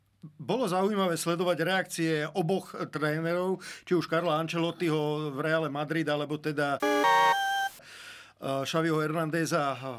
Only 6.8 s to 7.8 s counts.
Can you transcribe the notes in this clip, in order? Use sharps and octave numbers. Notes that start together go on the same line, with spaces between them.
D4 G#4
A#4 C#5 G5 A#5
G5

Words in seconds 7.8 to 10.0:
uh, Xaviho Hernandeza